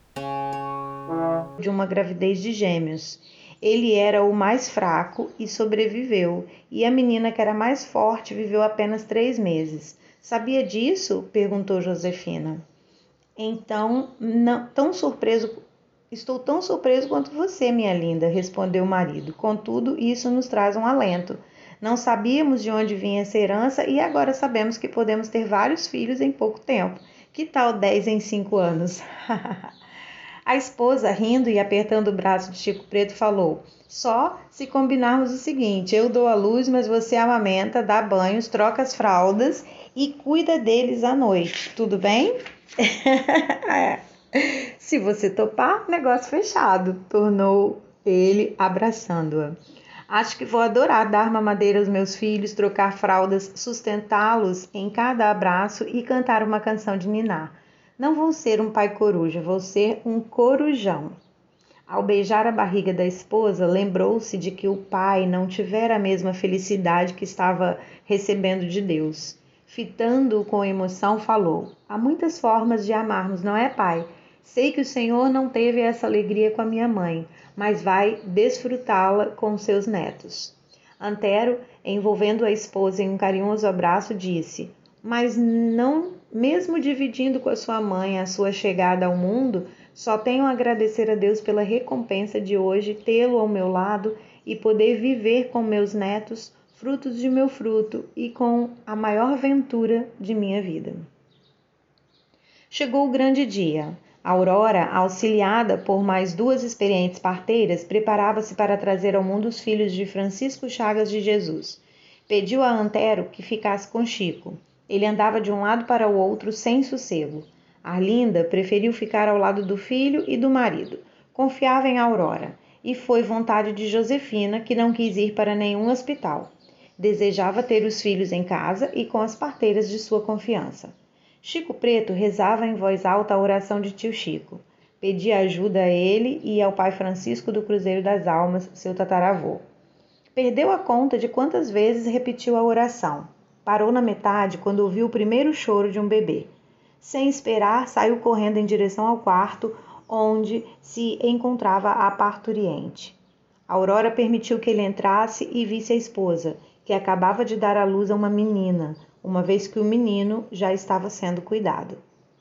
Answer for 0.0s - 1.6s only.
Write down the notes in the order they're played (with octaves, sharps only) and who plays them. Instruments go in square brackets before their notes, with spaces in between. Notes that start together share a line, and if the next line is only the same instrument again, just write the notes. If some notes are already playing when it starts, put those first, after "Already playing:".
[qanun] C#3 C#4
C#5
[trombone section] E3